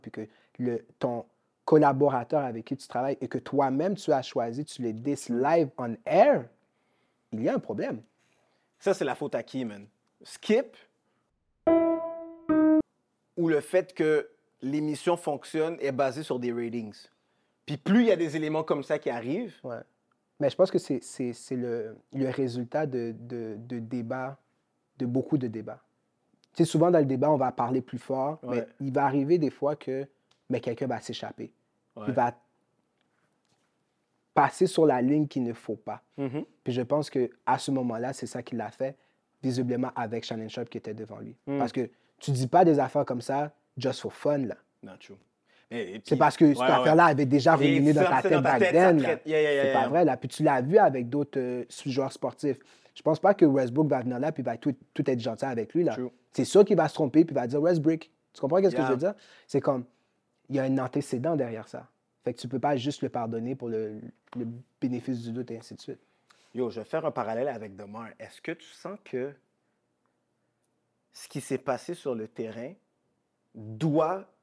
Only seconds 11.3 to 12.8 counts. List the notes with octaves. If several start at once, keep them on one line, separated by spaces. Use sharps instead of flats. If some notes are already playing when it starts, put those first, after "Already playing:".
E4
D#4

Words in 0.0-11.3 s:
puis que le, ton collaborateur avec qui tu travailles et que toi-même tu as choisi, tu les dis live on air, il y a un problème. Ça, c'est la faute à qui, man? Skip